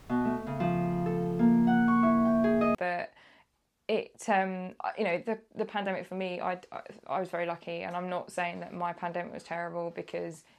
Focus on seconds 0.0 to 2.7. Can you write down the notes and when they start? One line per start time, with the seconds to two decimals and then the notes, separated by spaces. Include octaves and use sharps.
0.09 B2
0.25 A3
0.47 C#3
0.60 F3
1.06 A4
1.39 A#3
1.67 F#5
1.88 C#6
2.03 E4
2.25 G5
2.44 G#4
2.61 D#5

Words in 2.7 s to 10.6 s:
But it um you know the the pandemic for me I, I I was very lucky and I'm not saying that my pandemic was terrible because